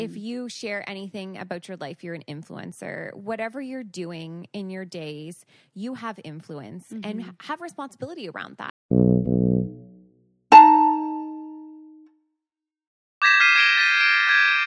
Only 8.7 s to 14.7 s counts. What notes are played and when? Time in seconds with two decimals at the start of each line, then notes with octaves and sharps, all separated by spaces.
8.90 B1
9.26 B1
10.52 D#4 A5 A#5
13.22 D6 G6 G#6 A#6 B6 E7
13.40 F6 B6 C7 D#7
13.55 G#6 D7 G7
13.77 A6 B6 D#7
14.01 D7
14.27 G6 G#6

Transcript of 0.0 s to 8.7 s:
If you share anything about your life, you're an influencer. Whatever you're doing in your days, you have influence and mm-hmm. have responsibility around that.